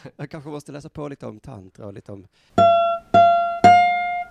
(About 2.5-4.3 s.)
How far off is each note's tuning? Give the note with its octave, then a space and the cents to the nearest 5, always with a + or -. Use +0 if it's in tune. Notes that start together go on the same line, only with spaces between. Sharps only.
F5 -45
F5 -25
F5 +25